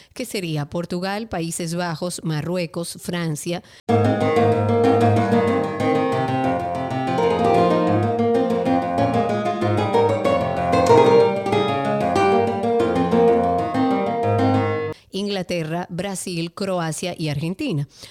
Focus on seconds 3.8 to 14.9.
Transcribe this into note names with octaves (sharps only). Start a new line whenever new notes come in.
G#2 A#3
G#3 C4
D#3 C4
G#2 A#3
G#2
A#3
G#2 C4
G#2 A#3
G2 A#3
D#3 A#3
G2 C4
D#3
D#3 C4
D#3
C3
C3
F2
F2
C3
C3
F3
F2 A#4
G#4
A#3
G4
F3 F4
A#3 D#4
G#2
A#3
A#3
F3 C4
F2 A#3
F2 C4
F2
A#2 C#4
G#3 A#3
G#3
G#3 F4
G#2 F4
G3 G#4
G#2 A#4
G3 C#5
F2 C#5
C3
F2
D#3 C5
C3 A#4
G#4
G3 A#4
G3
G3
G4
C#3 G#4
C#3
G#3
F2
G2 G4
A#3
G3
A#3
F2 F4
F3 C4
F2 A#3
F2
A#3
D#3
D#3 C4
G3
A#3
G#2
G#2 C4
D#3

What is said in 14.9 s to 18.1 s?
Inglaterra, Brasil, Croacia y Argentina.